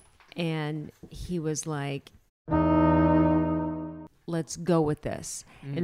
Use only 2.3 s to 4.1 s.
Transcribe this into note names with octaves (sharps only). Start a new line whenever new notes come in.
E2 D#4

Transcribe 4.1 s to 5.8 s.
"Let's go with this." And hmm.